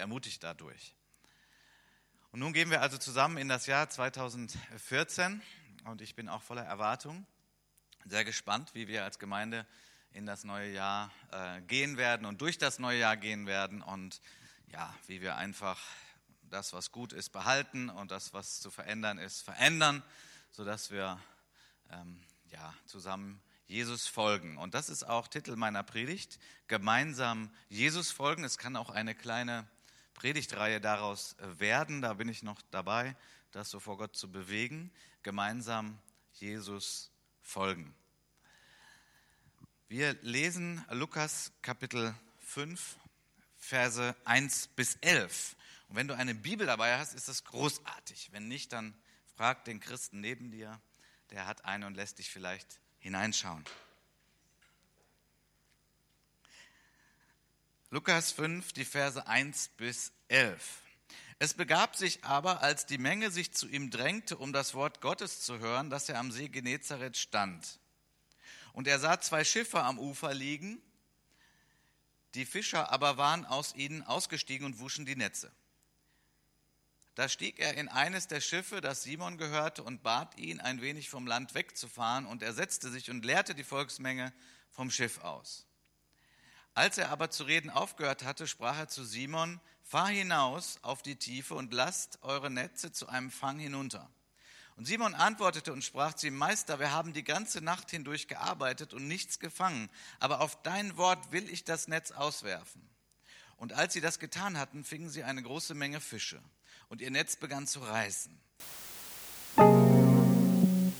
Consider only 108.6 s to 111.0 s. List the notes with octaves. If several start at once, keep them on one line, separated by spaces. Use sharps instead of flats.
C3 F#3 A#3 G#4 D#5 A5